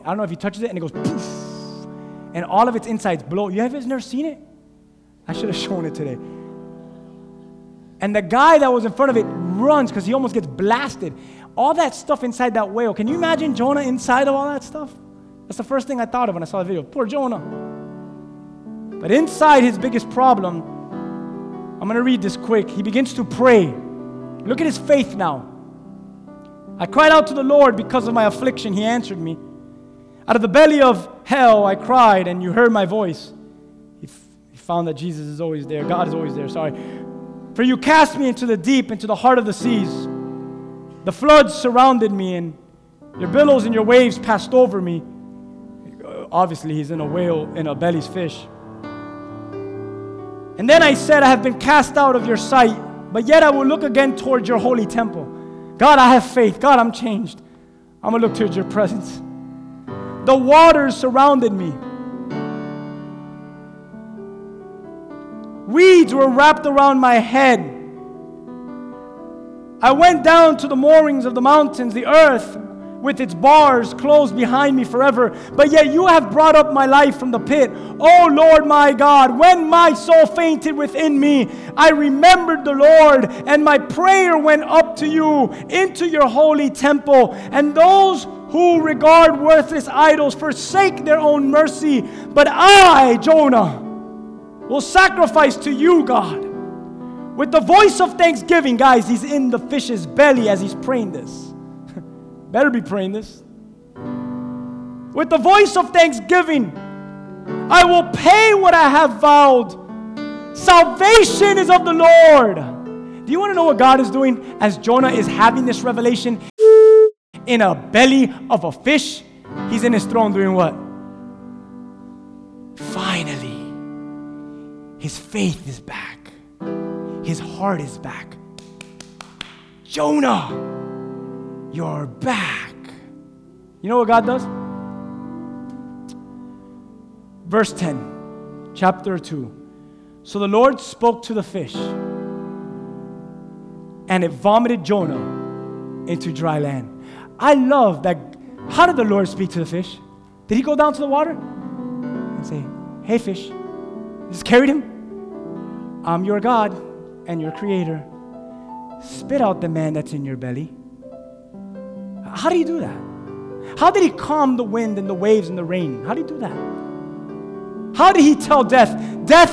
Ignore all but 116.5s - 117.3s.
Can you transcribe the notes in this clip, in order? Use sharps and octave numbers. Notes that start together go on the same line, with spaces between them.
A4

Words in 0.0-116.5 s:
I don't know if he touches it and it goes poof, and all of its insides blow. You have never seen it? I should have shown it today. And the guy that was in front of it runs because he almost gets blasted. All that stuff inside that whale. Can you imagine Jonah inside of all that stuff? That's the first thing I thought of when I saw the video. Poor Jonah. But inside his biggest problem, I'm going to read this quick. He begins to pray. Look at his faith now. I cried out to the Lord because of my affliction. He answered me. Out of the belly of hell I cried, and you heard my voice. He, f- he found that Jesus is always there. God is always there, sorry. For you cast me into the deep, into the heart of the seas. The floods surrounded me, and your billows and your waves passed over me. Obviously, he's in a whale, in a belly's fish. And then I said, I have been cast out of your sight, but yet I will look again towards your holy temple. God, I have faith. God, I'm changed. I'm going to look towards your presence. The waters surrounded me. Weeds were wrapped around my head. I went down to the moorings of the mountains. The earth with its bars closed behind me forever. But yet you have brought up my life from the pit. Oh Lord my God, when my soul fainted within me, I remembered the Lord, and my prayer went up to you into your holy temple. And those who regard worthless idols forsake their own mercy. But I, Jonah, will sacrifice to you, God. With the voice of thanksgiving, guys, he's in the fish's belly as he's praying this. Better be praying this. With the voice of thanksgiving, I will pay what I have vowed. Salvation is of the Lord. Do you want to know what God is doing as Jonah is having this revelation